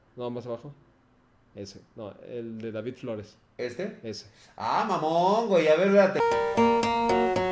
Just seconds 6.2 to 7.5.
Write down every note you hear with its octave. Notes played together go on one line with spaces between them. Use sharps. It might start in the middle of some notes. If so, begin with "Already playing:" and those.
Already playing: A#4
G3
A#3
A#3
F#3
F#3